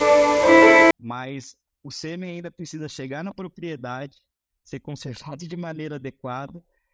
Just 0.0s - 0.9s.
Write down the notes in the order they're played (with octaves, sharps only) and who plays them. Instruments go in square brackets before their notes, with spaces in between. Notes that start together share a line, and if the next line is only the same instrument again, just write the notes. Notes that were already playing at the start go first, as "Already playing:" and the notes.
Already playing: [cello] D4 [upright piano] A4 B4 D5
[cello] E4 [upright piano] C5
[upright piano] A4